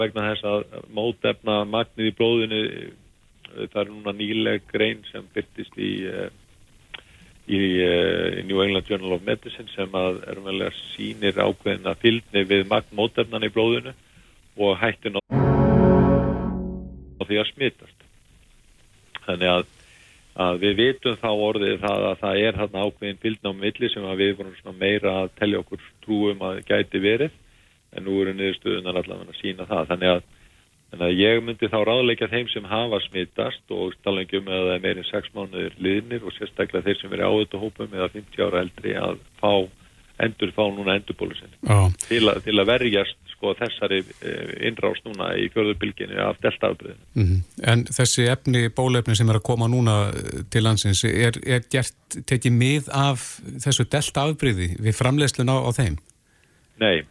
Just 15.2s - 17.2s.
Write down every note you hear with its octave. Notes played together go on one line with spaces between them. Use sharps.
F#1 C2 C#3 F#3 A3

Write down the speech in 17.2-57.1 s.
á því að smittast þannig að, að við vitum þá orðið það að það er hérna ákveðin fylgni á milli sem við vorum meira að tellja okkur trúum að gæti verið. En nú eru niðurstöðunar allavega að sína það. Þannig að Þannig að ég myndi þá ráðleika þeim sem hafa smittast og talangjum að það er meirinn 6 mánuðir liðnir og sérstaklega þeir sem er áður hópum eða 50 ára eldri að fá endur fá núna endurbólusinni til, til að verjast sko þessari eh, innrást núna í fjörðurbilginni af deltaafbröðinu. Mm -hmm. En þessi efni, bólefni sem er að koma núna eh, til landsins, er, er gert, tekið mið af þessu deltaafbröði við framleiðslun á, á þeim? Nei,